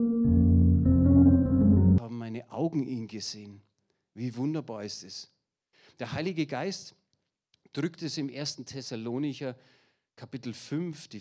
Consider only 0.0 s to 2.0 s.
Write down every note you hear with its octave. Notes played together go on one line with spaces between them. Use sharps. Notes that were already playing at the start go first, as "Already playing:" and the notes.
Already playing: A#3
F2 C#3
F2 C3 C4
C#4
C4
F#2 C#3 C4
G#3
F#3